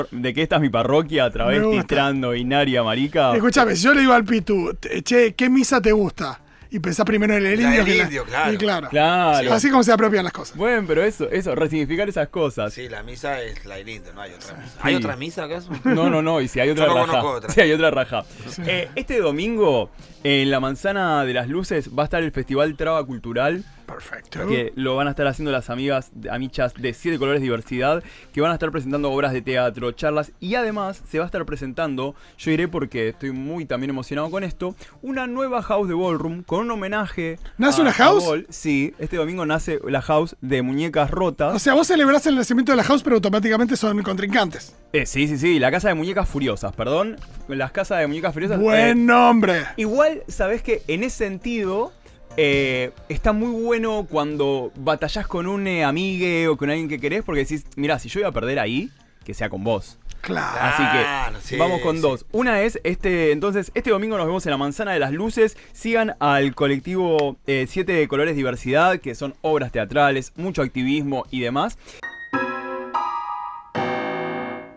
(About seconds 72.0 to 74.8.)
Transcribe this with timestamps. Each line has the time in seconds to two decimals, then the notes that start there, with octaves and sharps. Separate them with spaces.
72.03 A#6
72.33 B2 C4 B5 E6 G#6 D#7
72.94 G#5 A#5 B5 D6 D#6
73.75 A1 B2 G5